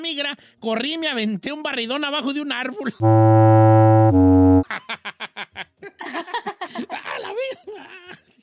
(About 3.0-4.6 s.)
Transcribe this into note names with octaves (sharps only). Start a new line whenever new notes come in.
A2
F#2